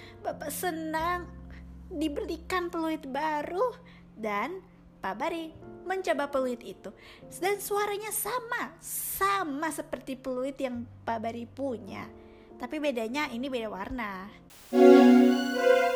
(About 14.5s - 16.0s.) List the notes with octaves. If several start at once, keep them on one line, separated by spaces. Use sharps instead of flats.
B3 C#4 F#4 C#5 F5
F#6
B4 C5 F5